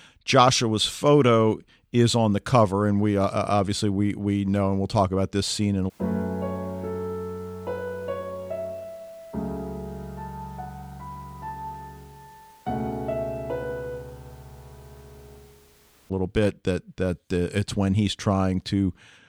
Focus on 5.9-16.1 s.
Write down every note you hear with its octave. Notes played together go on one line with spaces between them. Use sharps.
F#2 F#3 A3 C#4 B4
C#5
A4
B4
C#5
E5
C#2 C#3 F#3 A3
A5
F#5
B5
A5
C#2 B2 A3 C#4 F#5
E5
B4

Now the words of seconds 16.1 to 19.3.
little bit, that, that uh, it's when he's trying to